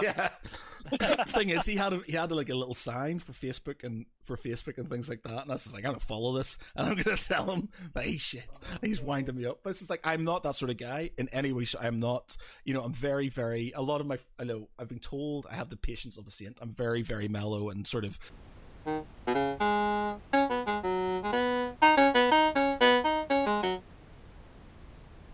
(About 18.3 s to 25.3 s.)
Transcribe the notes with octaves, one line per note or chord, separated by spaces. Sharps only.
D#3
B2
C#3
G#3
C#4
B3
G#3
F#3
G#3
B3
D#4
C#4
B3
D#4
C#4
B3
D#4
C#4
G#3
F#3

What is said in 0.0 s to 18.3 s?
Yeah. thing is, he had a, he had a, like a little sign for Facebook and for Facebook and things like that. And I was just like, I'm gonna follow this, and I'm gonna tell him that he's shit. And he's winding me up. But it's just like I'm not that sort of guy in any way. I'm not. You know, I'm very, very. A lot of my, I know, I've been told I have the patience of a saint. I'm very, very mellow and sort of.